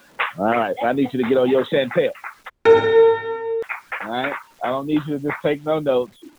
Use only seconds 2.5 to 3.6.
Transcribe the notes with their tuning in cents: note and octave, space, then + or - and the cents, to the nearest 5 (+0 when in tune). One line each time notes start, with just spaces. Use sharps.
A#4 -45